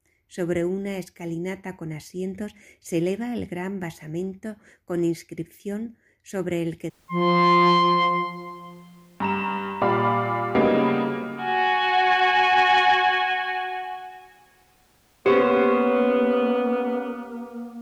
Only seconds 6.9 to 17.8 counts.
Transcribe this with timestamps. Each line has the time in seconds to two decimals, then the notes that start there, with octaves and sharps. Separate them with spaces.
7.11 F3 C6
9.20 G2 A#5 E7
9.81 A#2 G3 D5 F5 B5
10.55 C#3 F#3 G3 A#3 B3 D#4
11.43 F#4 G#5
15.26 A#3 B3 C#4 G4 C5